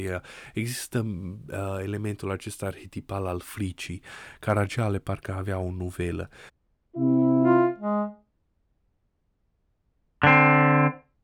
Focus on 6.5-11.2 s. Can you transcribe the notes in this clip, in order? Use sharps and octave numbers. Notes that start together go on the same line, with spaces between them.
C3 E4
F4
G#3
D3 C4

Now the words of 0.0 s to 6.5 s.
e, există uh, elementul acesta arhetipal al fricii. Caragiale parcă avea o nuvelă